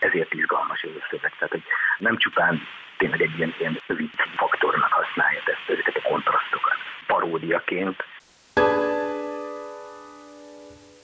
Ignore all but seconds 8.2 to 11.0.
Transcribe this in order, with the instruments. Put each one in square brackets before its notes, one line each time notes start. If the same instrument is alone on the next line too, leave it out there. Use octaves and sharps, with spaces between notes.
[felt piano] D4 G#4 B4 A5 G#6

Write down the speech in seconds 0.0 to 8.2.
Ezért izgalmas ez a szöveg, tehát hogy nem csupán tényleg egy ilyen, ilyen vicc faktornak használja ezt, ezeket a kontrasztokat paródiaként,